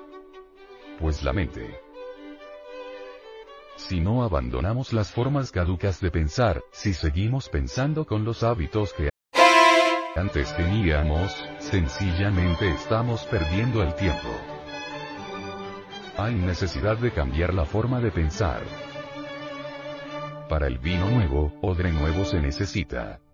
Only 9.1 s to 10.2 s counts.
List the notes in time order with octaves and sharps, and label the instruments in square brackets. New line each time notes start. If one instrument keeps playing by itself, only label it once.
[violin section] E4 F4 C5